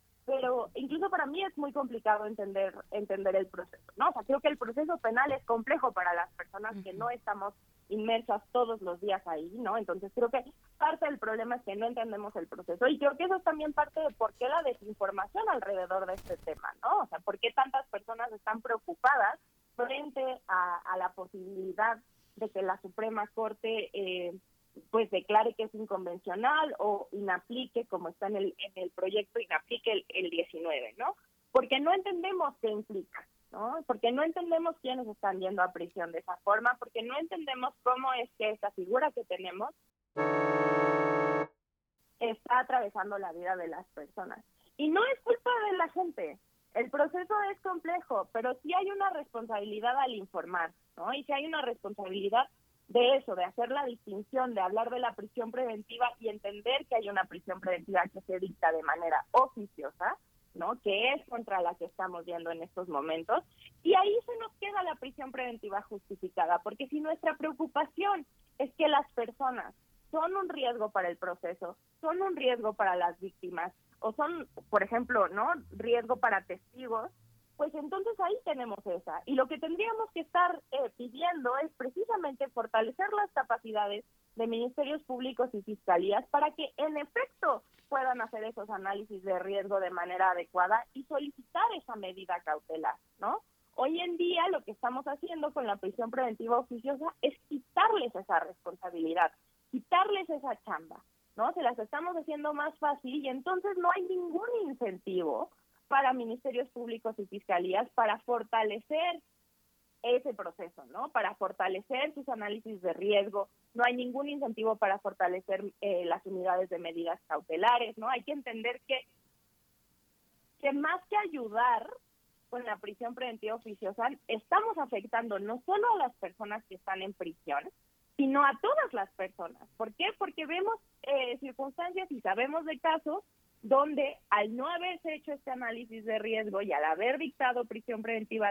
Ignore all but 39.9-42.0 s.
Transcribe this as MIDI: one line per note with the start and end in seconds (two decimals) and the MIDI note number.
40.17 41.42 50
40.17 41.42 52
40.17 41.42 63
40.17 41.42 69
40.17 41.42 73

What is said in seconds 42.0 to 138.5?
está atravesando la vida de las personas. Y no es culpa de la gente. El proceso es complejo, pero sí hay una responsabilidad al informar, ¿no? Y sí hay una responsabilidad de eso, de hacer la distinción, de hablar de la prisión preventiva y entender que hay una prisión preventiva que se dicta de manera oficiosa, ¿no? Que es contra la que estamos viendo en estos momentos. Y ahí se nos queda la prisión preventiva justificada, porque si nuestra preocupación es que las personas son un riesgo para el proceso, son un riesgo para las víctimas, o son, por ejemplo, ¿no? Riesgo para testigos, pues entonces ahí tenemos esa. Y lo que tendríamos que estar eh, pidiendo es precisamente fortalecer las capacidades de ministerios públicos y fiscalías para que en efecto puedan hacer esos análisis de riesgo de manera adecuada y solicitar esa medida cautelar, ¿no? Hoy en día lo que estamos haciendo con la prisión preventiva oficiosa es quitarles esa responsabilidad, quitarles esa chamba, ¿no? Se las estamos haciendo más fácil y entonces no hay ningún incentivo para ministerios públicos y fiscalías para fortalecer ese proceso, ¿no? Para fortalecer sus análisis de riesgo. No hay ningún incentivo para fortalecer eh, las unidades de medidas cautelares, ¿no? Hay que entender que, que más que ayudar con la prisión preventiva oficiosa, estamos afectando no solo a las personas que están en prisión, sino a todas las personas. ¿Por qué? Porque vemos eh, circunstancias y sabemos de casos donde al no haberse hecho este análisis de riesgo y al haber dictado prisión preventiva